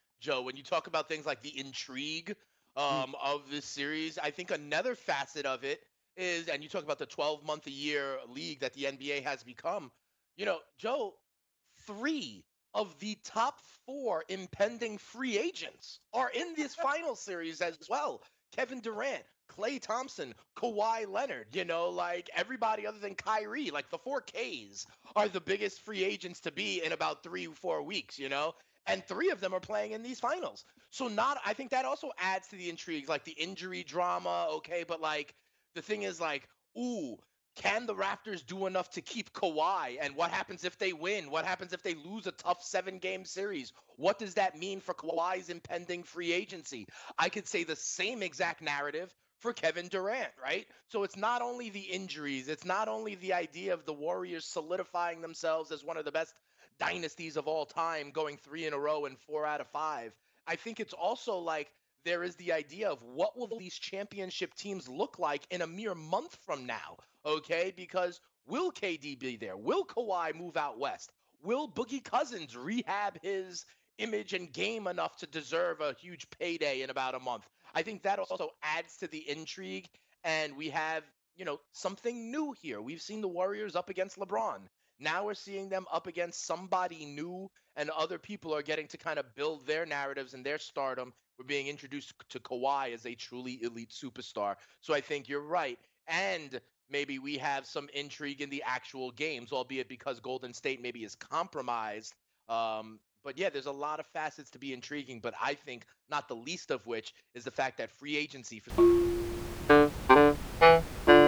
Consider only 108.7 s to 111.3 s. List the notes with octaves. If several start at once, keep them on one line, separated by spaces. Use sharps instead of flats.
F4
D3
C3
D3
E3
D3 F4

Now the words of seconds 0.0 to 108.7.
Joe. When you talk about things like the intrigue um, mm. of this series, I think another facet of it is, and you talk about the 12 month a year league that the NBA has become. You know, Joe, three of the top four impending free agents are in this final series as well. Kevin Durant, Klay Thompson, Kawhi Leonard, you know, like everybody other than Kyrie, like the four Ks are the biggest free agents to be in about three, four weeks, you know? And three of them are playing in these finals. So not I think that also adds to the intrigue, like the injury drama, okay, but like the thing is like, ooh, can the Raptors do enough to keep Kawhi? And what happens if they win? What happens if they lose a tough seven game series? What does that mean for Kawhi's impending free agency? I could say the same exact narrative for Kevin Durant, right? So it's not only the injuries, it's not only the idea of the Warriors solidifying themselves as one of the best dynasties of all time, going three in a row and four out of five. I think it's also like there is the idea of what will these championship teams look like in a mere month from now, okay? Because will KD be there? Will Kawhi move out west? Will Boogie Cousins rehab his image and game enough to deserve a huge payday in about a month? I think that also adds to the intrigue and we have, you know, something new here. We've seen the Warriors up against LeBron. Now we're seeing them up against somebody new, and other people are getting to kind of build their narratives and their stardom. We're being introduced to Kawhi as a truly elite superstar. So I think you're right. And maybe we have some intrigue in the actual games, albeit because Golden State maybe is compromised. Um, but yeah, there's a lot of facets to be intriguing. But I think not the least of which is the fact that free agency for